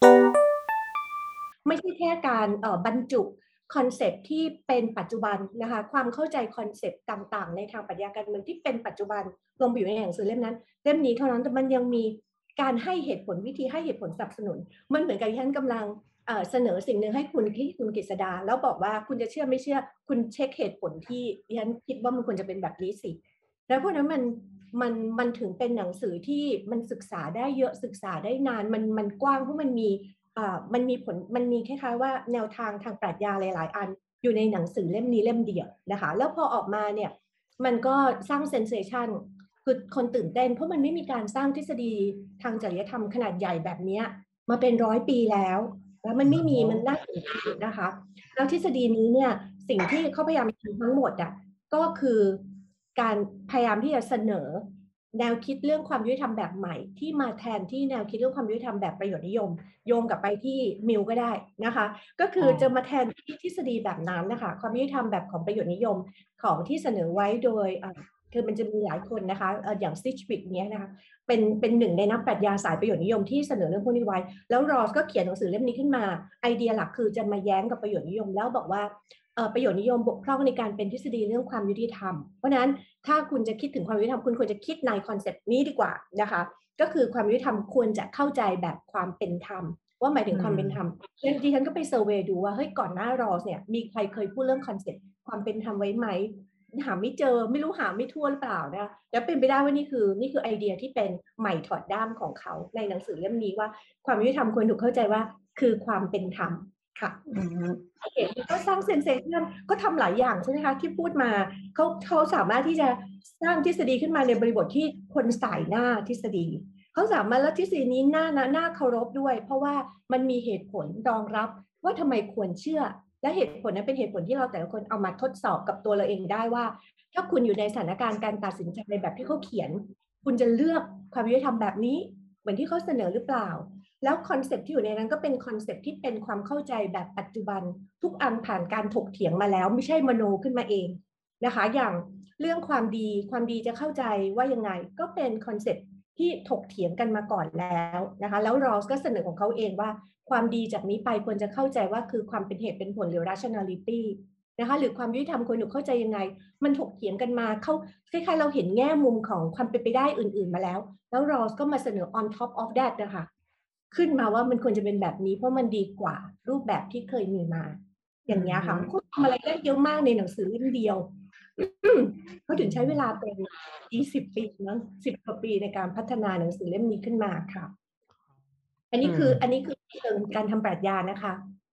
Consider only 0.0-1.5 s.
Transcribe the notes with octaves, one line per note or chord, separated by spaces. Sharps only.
B3 G4 B4 D5 F#5 A#5
D5
A5
D6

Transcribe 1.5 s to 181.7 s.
ไม่ใช่แค่การบรรจุ concept ที่เป็นปัจจุบันนะคะความเข้าใจ concept ต่างๆ ในทางปรัชญาการเมืองที่เป็นปัจจุบัน รวมอยู่ในหนังสือเล่มนั้น เล่มนี้เท่านั้นแต่มันยังมีการให้เหตุผลวิธีให้เหตุผลสนับสนุนมันเหมือนกับที่ฉันกำลังเสนอสิ่งหนึ่งให้คุณที่คุณกฤษดา แล้วบอกว่าคุณจะเชื่อไม่เชื่อคุณเช็คเหตุผลที่ฉันคิดว่ามันควรจะเป็นแบบนี้สิแล้วพวกนั้นมันมันมันถึงเป็นหนังสือที่มันศึกษาได้เยอะศึกษาได้นานมันมันกว้างเพราะมันมีอ่ามันมีผลมันมีคล้ายๆว่าแนวทางทางปรัชญาหลาย ๆ อันอยู่ในหนังสือเล่มนี้เล่มเดียวนะคะ แล้วพอออกมาเนี่ยมันก็สร้างเซนเซชันคือคนตื่นเต้น เพราะมันไม่มีการสร้างทฤษฎีทางจริยธรรมขนาดใหญ่แบบนี้มาเป็นร้อยปีแล้วแล้วมันไม่มีมันน่าเสนใจนะคะแล้วทฤษฎีนี้เนี่ยสิ่งที่เขาพยายามทำทั้งหมดอะก็คือการพยายามที่จะเสนอแนวคิดเรื่องความยุติธรรมแบบใหม่ ที่มาแทนที่แนวคิดเรื่องความยุติธรรมแบบประโยชน์นิยมโยงกลับไปที่มิวก็ได้นะคะก็คือจะมาแทนที่ทฤษฎีแบบนั้นนะคะ ความยุติธรรมแบบของประโยชน์นิยมของที่เสนอไว้โดยคือมันจะมีหลายคนนะคะอย่างซิชวิกเนี้ยนะคะเป็นเป็นหนึ่งในนักปรัชญาสายประโยชน์นิยมที่เสนอเรื่องพวกนี้ไว้แล้วรอลส์ก็เขียนหนังสือเล่มนี้ขึ้นมาไอเดียหลักคือจะมาแย้งกับประโยชน์นิยม แล้วบอกว่าประโยชน์นิยมบกพร่องในการเป็นทฤษฎีเรื่องความยุติธรรม เพราะนั้น ถ้าคุณจะคิดถึงความยุติธรรมคุณควรจะคิดใน concept นี้ดีกว่า นะคะก็คือความยุติธรรมควรจะเข้าใจแบบความเป็นธรรมว่าหมายถึงความเป็นธรรม ดิฉันก็ไป survey ดูว่าเฮ้ยก่อนหน้ารอลส์เนี่ยมีใครเคยพูดเรื่อง concept ความเป็นธรรมไว้ไหม หาไม่เจอไม่รู้หาไม่ทั่วหรือเปล่านะแล้วเป็นไปได้ว่านี่คือ นี่คือไอเดียที่เป็นใหม่ถอดด้ามของเขาในหนังสือเล่มนี้ว่าความยุติธรรมควรถูกเข้าใจว่าคือความเป็นธรรมค่ะเห็นก็สร้างเซนเซชันก็ทำหลายอย่างใช่ไหมคะที่พูดมาเขาเขาสามารถที่จะสร้างทฤษฎีขึ้นมาในบริบทที่คนสายหน้าทฤษฎีเขาสามารถแล้วทฤษฎีนี้หน้าหน้าเคารพด้วย เพราะว่ามันมีเหตุผลรองรับว่าทำไมควรเชื่อและเหตุผลนั้นเป็นเหตุผลที่เราแต่ละคนเอามาทดสอบกับตัวเราเองได้ว่าถ้าคุณอยู่ในสถานการณ์การตัดสินใจในแบบที่เขาเขียนคุณจะเลือกความยุติธรรมแบบนี้เหมือนที่เขาเสนอหรือเปล่า แล้ว concept ที่อยู่ในนั้นก็เป็น concept ที่เป็นความเข้าใจแบบปัจจุบัน ทุกอันผ่านการถกเถียงมาแล้ว ไม่ใช่มโนขึ้นมาเองนะคะ อย่างเรื่องความดีความดีจะเข้าใจ ว่ายังไงก็เป็น concept ที่ถกเถียงกันมาก่อนแล้วนะคะ แล้วรอลส์ก็เสนอของเขาเองว่า ความดีจากนี้ไปควรจะเข้าใจว่าคือความเป็นเหตุเป็นผลหรือ rationality นะคะหรือความยุติธรรมควรถูกเข้าใจยังไงมันถกเถียงกันมาเขาคล้ายๆเราเห็นแง่มุมของความเป็นไปได้อื่น ๆมาแล้ว แล้วรอสก็มาเสนอ on top of that นะคะ ขึ้นมาว่ามันควรจะเป็นแบบนี้ เพราะมันดีกว่ารูปแบบที่เคยมีมาอย่างนี้ค่ะคุณทำอะไรได้เยอะมากในหนังสือเล่มเดียวเขาถึงใช้เวลาเป็นยี่สิบปีนะสิบกว่าปีในการพัฒนาหนังสือเล่มนี้ขึ้นมาค่ะอันนี้คือ อันนี้คือเชิงการทำปรัชญานะคะ